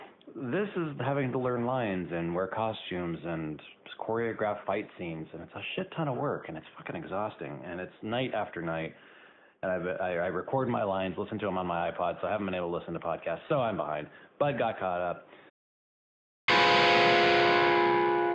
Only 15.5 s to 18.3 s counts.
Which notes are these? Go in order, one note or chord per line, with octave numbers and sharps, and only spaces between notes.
F4 G#4 B4 C5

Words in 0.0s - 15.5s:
This is having to learn lines and wear costumes and choreograph fight scenes, and it's a shit ton of work, and it's fucking exhausting, and it's night after night and I, I, I record my lines, listen to them on my iPod, so I haven't been able to listen to podcasts, so I'm behind. But got caught up.